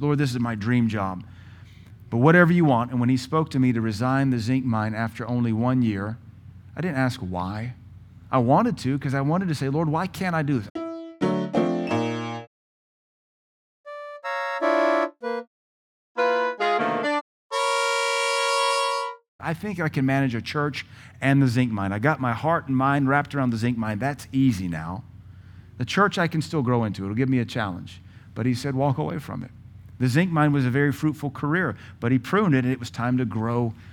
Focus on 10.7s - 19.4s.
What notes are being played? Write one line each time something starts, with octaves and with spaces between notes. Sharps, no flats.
E4
D3 F#3 A3
F3 A3 C4 D4
A#2 D#4 E7
D5
C#5 F5 A#5 E6
D4 E4 F4 C#5 D5 E5
A#3 B4
A#3 E4 F4 B4
G#3 F4 G#4
B2 D3 D#3 F3 A3 A#3
D4 D5
A#4 C#5 B5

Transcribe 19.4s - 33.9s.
I think I can manage a church and the zinc mine. I got my heart and mind wrapped around the zinc mine. That's easy now. The church I can still grow into, it'll give me a challenge. But he said, walk away from it. The zinc mine was a very fruitful career, but he pruned it and it was time to grow